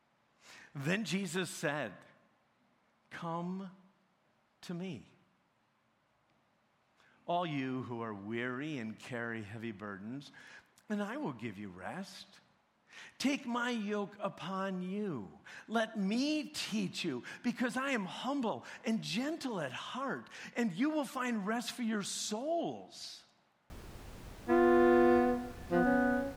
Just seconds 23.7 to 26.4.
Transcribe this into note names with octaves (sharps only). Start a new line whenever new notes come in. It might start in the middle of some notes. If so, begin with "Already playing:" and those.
B3 F4
F3 B3
C#4